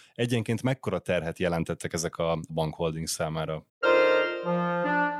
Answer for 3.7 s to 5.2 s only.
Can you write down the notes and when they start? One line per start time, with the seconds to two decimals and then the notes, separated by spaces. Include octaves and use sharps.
3.83 D3 D#4 F4 A#4 C5 F6
4.45 F3
4.85 D4